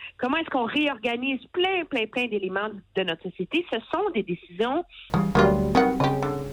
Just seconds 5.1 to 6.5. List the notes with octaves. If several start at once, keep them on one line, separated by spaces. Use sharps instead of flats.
C#3 E3 F#3 G3
D2 F#3 G3 A#3 B3 F4
D#3 B3 C4 F#5
C#3 G4 D#5
D3